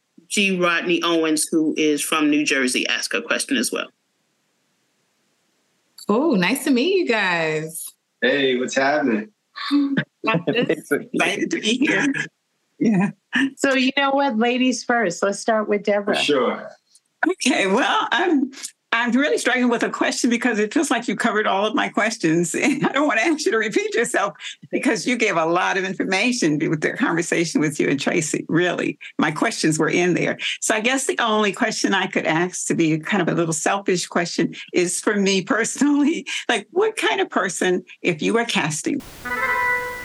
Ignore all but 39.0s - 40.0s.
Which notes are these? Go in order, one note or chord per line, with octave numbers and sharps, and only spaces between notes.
B3
B4
A4
C5
B4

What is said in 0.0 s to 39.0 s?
G. Rodney Owens, who is from New Jersey, ask a question as well. Oh, nice to meet you guys. Hey, what's happening? excited to be here. Yeah. So you know what, ladies first. Let's start with Deborah. Sure. Okay. Well, I'm. I'm really struggling with a question because it feels like you covered all of my questions. And I don't want to ask you to repeat yourself because you gave a lot of information with the conversation with you and Tracy. Really, my questions were in there. So I guess the only question I could ask to be kind of a little selfish question is for me personally, like what kind of person, if you were casting